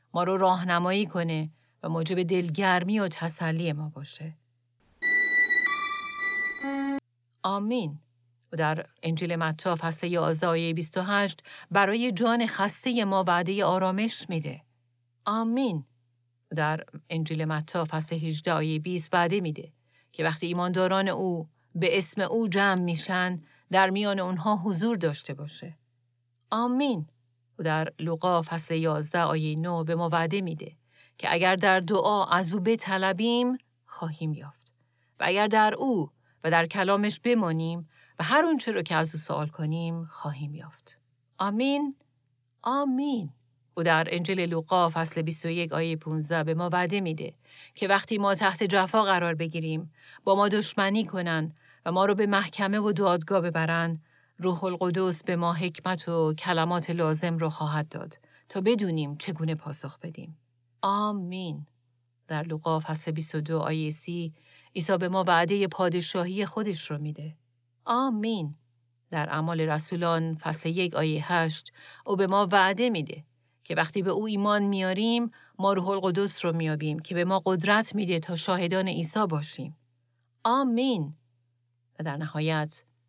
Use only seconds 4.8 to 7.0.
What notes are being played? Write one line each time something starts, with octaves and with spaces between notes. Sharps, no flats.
B6
D6
B6
C#4